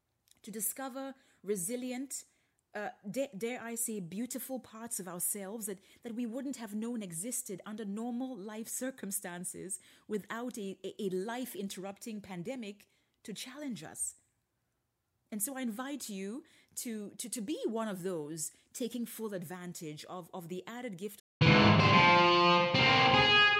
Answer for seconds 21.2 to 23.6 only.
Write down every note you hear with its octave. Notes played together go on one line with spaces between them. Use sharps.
G#2 E3
G3 C5
F3
C4 A#4
G#4